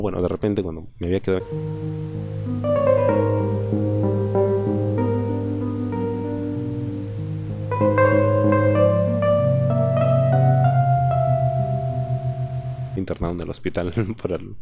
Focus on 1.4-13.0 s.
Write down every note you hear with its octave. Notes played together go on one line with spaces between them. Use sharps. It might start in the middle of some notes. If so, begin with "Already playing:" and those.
Already playing: G#2 A#4
D#3
D#3
G#2
B3
D5
G#2 C#5
C5
B4
G#2 A#4
G3
G#2
G3
G3
G#2
B3 A#4
D4
B3
F#3 A#4
D4
B2
G#2
D#3
G#2
B4
G#2 C5
C5
C#5
G#2
G#2
C5
F3 D5
A#3
D5
C3
A#3 E5
D#5
C3 E5
C3 F#5
B2 F5
E2
E5
B2
G3
B2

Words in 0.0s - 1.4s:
bueno, de repente cuando me había quedado